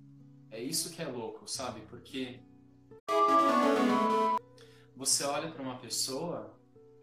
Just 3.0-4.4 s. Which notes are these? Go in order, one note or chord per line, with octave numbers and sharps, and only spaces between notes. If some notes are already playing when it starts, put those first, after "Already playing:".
E4 G#4 D6
C#4 E4
C#4 E4
B3 D4 C#6
A3 C#4
G#3 B3 C#6
A3 B5
A3